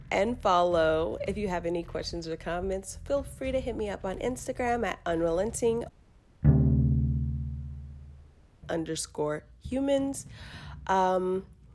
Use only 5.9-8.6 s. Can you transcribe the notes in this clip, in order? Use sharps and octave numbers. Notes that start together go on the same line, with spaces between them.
D2 C3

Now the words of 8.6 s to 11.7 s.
underscore humans. Um,